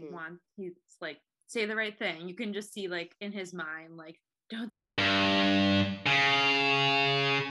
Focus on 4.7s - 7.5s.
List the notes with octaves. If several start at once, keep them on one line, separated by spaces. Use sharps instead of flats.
G2
C#3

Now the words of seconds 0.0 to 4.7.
Mhm. wants he's like say the right thing. You can just see like in his mind like don't